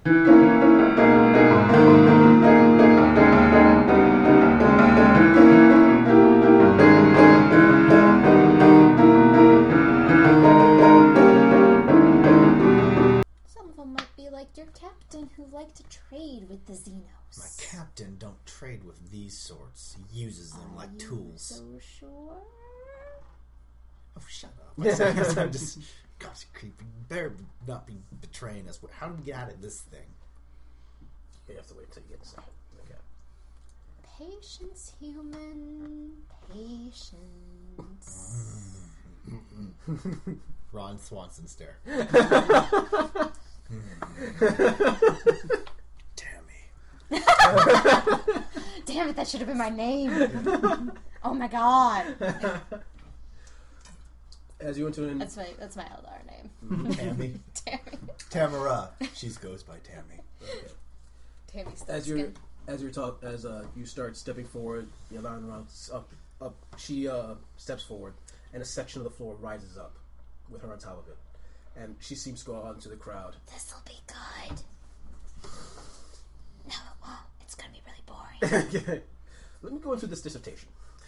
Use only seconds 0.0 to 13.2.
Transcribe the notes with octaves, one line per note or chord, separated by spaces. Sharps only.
E3
A#3 C#4 E4
E3
A#3 C#4 E4
C#2
B2 A#3 D#4 G#4
C#2
B2 A#3 D#4 G#4
G#2
D#3 A#3
G#2
D#3 A#3
A#2
A#3 D#4 G#4
A#2
A#3 D#4 G#4
D#2
C#3 G#3 D#4 G#4
D#2
C#3 G#3 D#4 G#4
E2
C#3 G3 B3 D#4
E2
C#3 G3 B3 D#4
D#2
C#3 G#3
D#2
C#3 G#3
E3
A#3 C#4 E4
E3
A#3 C#4 E4
B2
A#3 E4 G4
B2
A#3 E4 G4
G2
D#3 G#3 C#4 G#4
G2
D#3 G#3 C#4 G#4
C#3
E3 G#3
C#3
E3 G#3
E2
D#3 G3 B3 D#4
E2
D#3 G3 B3 D#4
B2
A#3 E4 A#4
B2
A#3 E4 A#4
E2
C#3 E3
E2
C#3 E3
D#3
G#3 D#4 A#4
D#3
G#3 D#4 A#4
C#3
G3 A#3 C#4 G4
C#3
G3 A#3 C#4 G4
E2
D#3 G#3 C#4 E4
E2
D#3 G#3 C#4 E4
E2
B2 G3
E2
B2 G3